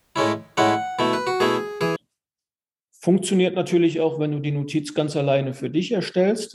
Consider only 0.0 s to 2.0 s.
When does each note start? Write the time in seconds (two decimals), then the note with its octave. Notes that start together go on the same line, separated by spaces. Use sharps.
0.16 A2 G#3 C#4 E4
0.57 A2 G#3 C#4 E4 F#5
0.99 B2 A3 E4
1.13 B4
1.27 F#4
1.40 B2 A3 E4 G#4
1.81 E3 G#4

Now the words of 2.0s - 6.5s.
Funktioniert natürlich auch, wenn du die Notiz ganz alleine für dich erstellst.